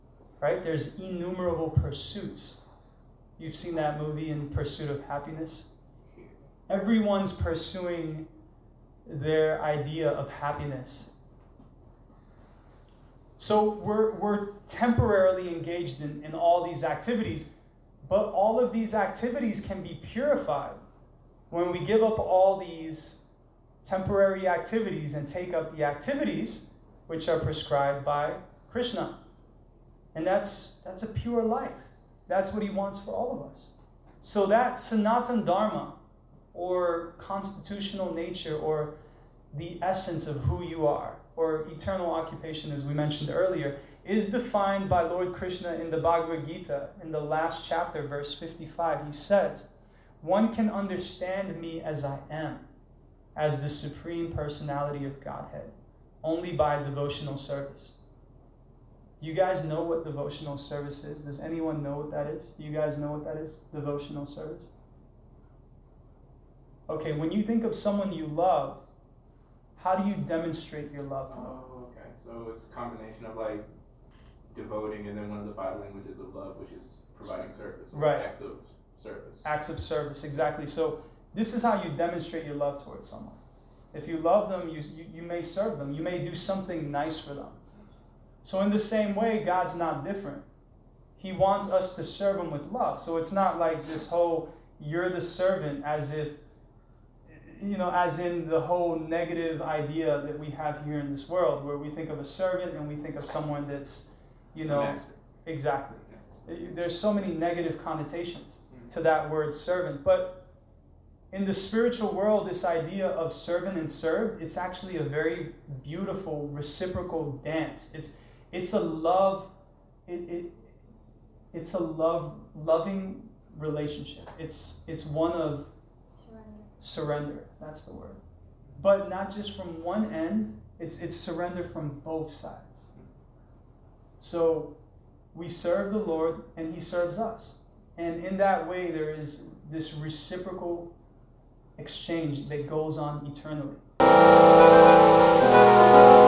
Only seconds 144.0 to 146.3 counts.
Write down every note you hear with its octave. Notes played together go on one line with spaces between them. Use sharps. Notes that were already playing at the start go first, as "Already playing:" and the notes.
Already playing: A2 E3 G3 C4 A#4
B4
C5
B4
A4
A#4
B2 G#3 B3 C5
B4
A#4
F4
C#4
C4